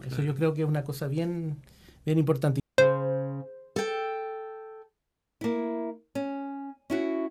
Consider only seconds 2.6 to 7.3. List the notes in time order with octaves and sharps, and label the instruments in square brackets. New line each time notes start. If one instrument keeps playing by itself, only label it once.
[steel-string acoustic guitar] C#3 [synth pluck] C5
[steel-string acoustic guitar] A4 G5
[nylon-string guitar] A#3 E4
C#4
C#4 E4 F#4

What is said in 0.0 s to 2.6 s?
Eso yo creo que es una cosa bien, bien importante.